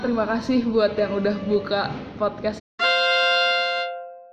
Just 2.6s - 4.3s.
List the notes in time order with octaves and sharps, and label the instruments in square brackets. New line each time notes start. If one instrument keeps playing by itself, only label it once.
[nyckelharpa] C5 F5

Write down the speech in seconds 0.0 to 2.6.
terima kasih buat yang udah buka podcast